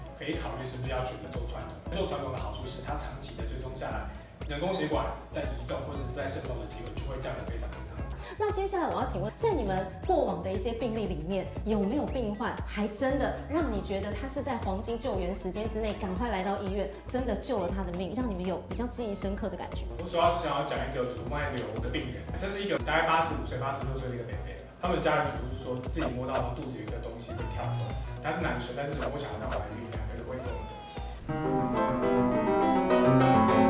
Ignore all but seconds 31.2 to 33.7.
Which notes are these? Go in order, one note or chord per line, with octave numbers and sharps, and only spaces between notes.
D#3
G3 C4
B2
A3 E4 A4 C5
B2
G3 B3 E4
B2
A3 D#4
G3
C4 E4
F#3
B3 F#4 B4 D#5
C3
F#3 C4 F#4
A2
F#3 A3 C4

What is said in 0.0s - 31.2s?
可以考虑是不是要选择做传统。做传统的好处是它长期的追踪下来，人工血管在移动或者是在渗漏的机会就会降得非常非常。那接下来我要请问，在你们过往的一些病例里面，有没有病患还真的让你觉得他是在黄金救援时间之内赶快来到医院，真的救了他的命，让你们有比较记忆深刻的感觉？我主要是想要讲一个主动脉瘤的病人，这是一个大概八十五岁、八十六岁的一个妹妹，他们家人主是说自己摸到肚子有一个东西会跳动，他是男生，但是我想要他怀孕，两个人会动的东西。